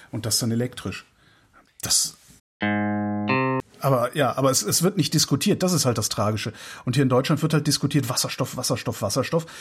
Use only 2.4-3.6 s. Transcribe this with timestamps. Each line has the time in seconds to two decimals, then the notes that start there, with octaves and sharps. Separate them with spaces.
2.62 G#2
3.29 C3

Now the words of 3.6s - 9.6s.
Aber ja, aber es, es wird nicht diskutiert, das ist halt das Tragische. Und hier in Deutschland wird halt diskutiert Wasserstoff, Wasserstoff, Wasserstoff